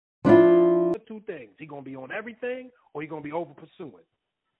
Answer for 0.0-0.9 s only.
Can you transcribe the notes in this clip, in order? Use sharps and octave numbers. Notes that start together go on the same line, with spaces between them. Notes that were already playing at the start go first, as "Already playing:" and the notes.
F3 D4 E4 F4